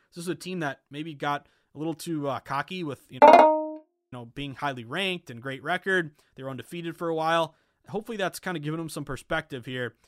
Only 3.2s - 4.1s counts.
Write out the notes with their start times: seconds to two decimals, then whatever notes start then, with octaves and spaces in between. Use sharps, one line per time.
3.22 D4
3.28 D#4
3.33 F4
3.39 D#4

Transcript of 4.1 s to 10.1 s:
know being highly ranked and great record. They were undefeated for a while. Hopefully that's kind of giving them some perspective here.